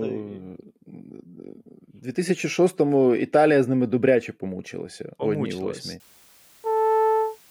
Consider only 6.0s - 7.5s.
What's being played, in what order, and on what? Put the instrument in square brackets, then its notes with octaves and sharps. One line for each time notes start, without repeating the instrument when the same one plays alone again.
[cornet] A4